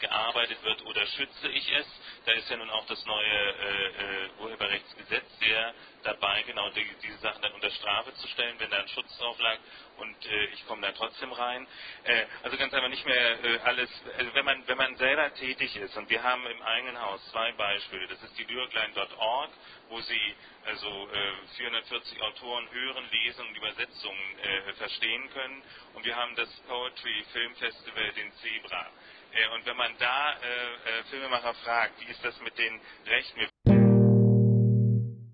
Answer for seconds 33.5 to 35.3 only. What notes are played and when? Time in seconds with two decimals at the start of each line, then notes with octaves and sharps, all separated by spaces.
33.66 A#2 G3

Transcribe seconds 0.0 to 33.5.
gearbeitet wird oder schütze ich es. Da ist ja nun auch das neue äh, äh, Urheberrechtsgesetz sehr dabei, genau die, diese Sachen dann unter Strafe zu stellen, wenn da ein Schutz drauf lag und äh, ich komme da trotzdem rein. Äh, also ganz einfach nicht mehr äh, alles, also wenn man wenn man selber tätig ist und wir haben im eigenen Haus zwei Beispiele, das ist die lyrikline.org, wo Sie also 440 äh, Autoren hören, lesen und Übersetzungen äh, verstehen können und wir haben das Poetry Film Festival, den Zebra. Äh, und wenn man da äh, Filmemacher fragt, wie ist das mit den Rechten, wir